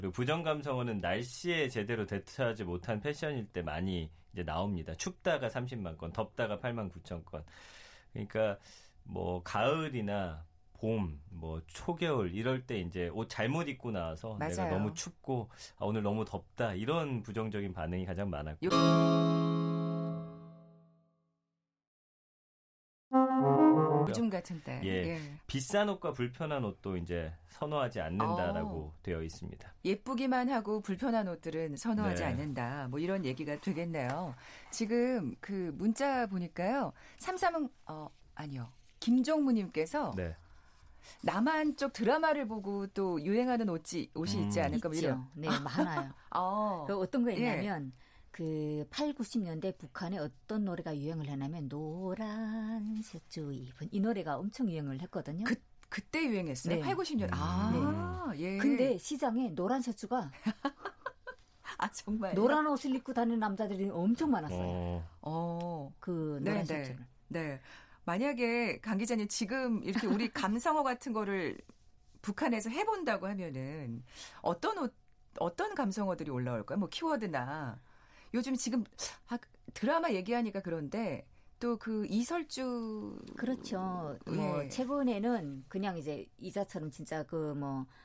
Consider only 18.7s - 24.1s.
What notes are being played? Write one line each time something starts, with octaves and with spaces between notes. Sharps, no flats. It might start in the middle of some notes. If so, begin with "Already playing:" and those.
E3 G#3 C#4 C5 D6 D#6
C4
C4
C#3
D#4
D#3
D3